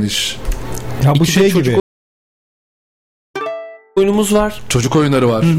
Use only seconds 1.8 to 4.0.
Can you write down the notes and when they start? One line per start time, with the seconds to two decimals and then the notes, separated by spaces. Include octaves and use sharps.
3.35 G4
3.41 A4
3.46 E5